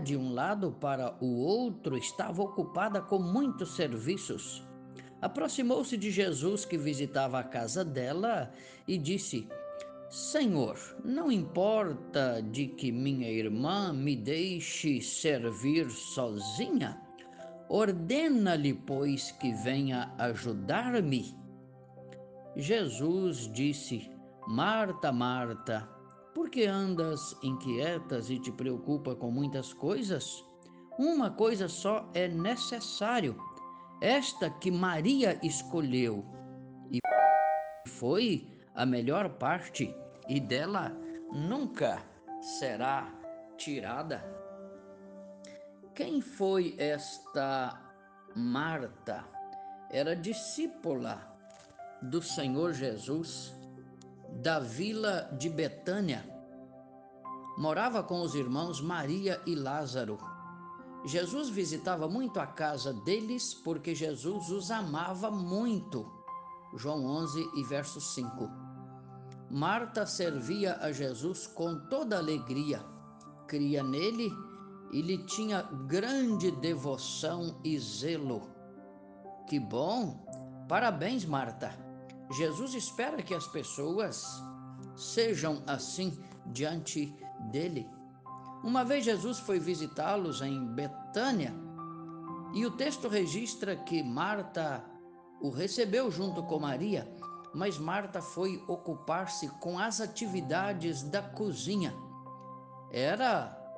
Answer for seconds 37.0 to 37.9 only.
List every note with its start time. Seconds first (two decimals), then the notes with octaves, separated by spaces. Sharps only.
37.05 F#5
37.11 D#5
37.18 G5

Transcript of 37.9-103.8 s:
foi a melhor parte, e dela nunca será tirada. Quem foi esta Marta era discípula do Senhor Jesus da vila de Betânia. Morava com os irmãos Maria e Lázaro. Jesus visitava muito a casa deles porque Jesus os amava muito. João 11 e verso 5. Marta servia a Jesus com toda alegria, cria nele e lhe tinha grande devoção e zelo. Que bom! Parabéns, Marta! Jesus espera que as pessoas sejam assim diante dele. Uma vez Jesus foi visitá-los em Betânia e o texto registra que Marta o recebeu junto com Maria, mas Marta foi ocupar-se com as atividades da cozinha. Era